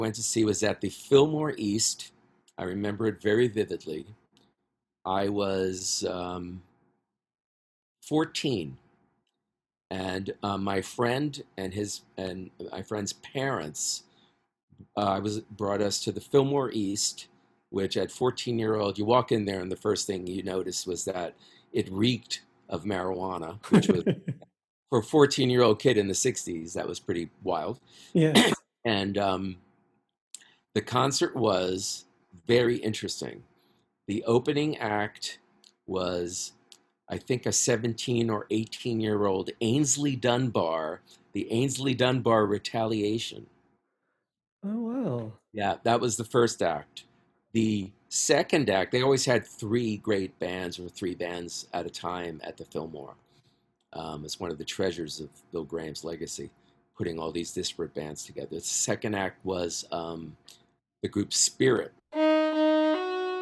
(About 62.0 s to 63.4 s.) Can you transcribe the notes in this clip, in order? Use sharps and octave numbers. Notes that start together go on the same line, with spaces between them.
D#4
D#4
F#4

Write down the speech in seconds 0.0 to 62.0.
went to see was at the Fillmore East. I remember it very vividly. I was um, 14, and uh, my friend and his and my friend's parents uh, I was brought us to the Fillmore East which at 14 year old, you walk in there and the first thing you notice was that it reeked of marijuana, which was for a 14 year old kid in the 60s, that was pretty wild. Yeah. and um, the concert was very interesting. The opening act was, I think, a 17 or 18 year old Aynsley Dunbar, the Aynsley Dunbar Retaliation. Oh, wow. Yeah, that was the first act. The second act, they always had three great bands or three bands at a time at the Fillmore. Um, it's one of the treasures of Bill Graham's legacy, putting all these disparate bands together. The second act was um, the group Spirit